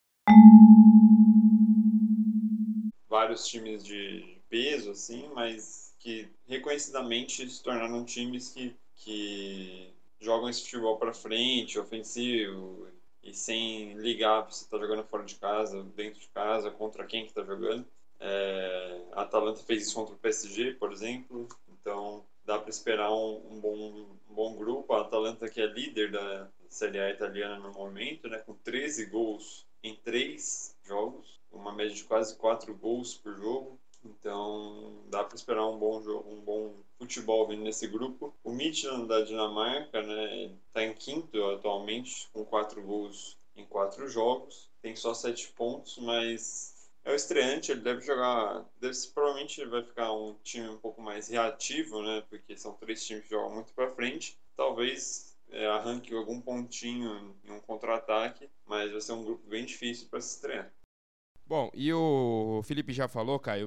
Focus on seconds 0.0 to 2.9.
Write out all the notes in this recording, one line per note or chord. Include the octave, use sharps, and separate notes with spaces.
G#3 A3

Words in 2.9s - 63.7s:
vários times de peso, assim, mas que reconhecidamente se tornaram times que, que jogam esse futebol para frente, ofensivo, e sem ligar se está jogando fora de casa, dentro de casa, contra quem que está jogando. É, a Atalanta fez isso contra o PSG, por exemplo. Então, dá para esperar um, um, bom, um bom grupo. A Atalanta que é líder da Série A italiana no momento, né, com 13 gols em 3 jogos, uma média de quase 4 gols por jogo. Então dá para esperar um bom jogo, um bom futebol vindo nesse grupo. O Midtjylland da Dinamarca, né, está em quinto atualmente com quatro gols em quatro jogos. Tem só sete pontos, mas é o estreante. Ele deve jogar, deve provavelmente vai ficar um time um pouco mais reativo, né, porque são três times que jogam muito para frente. Talvez é, arranque algum pontinho em um contra-ataque, mas vai ser um grupo bem difícil para se estrear. Bom, e o Felipe já falou, Caio,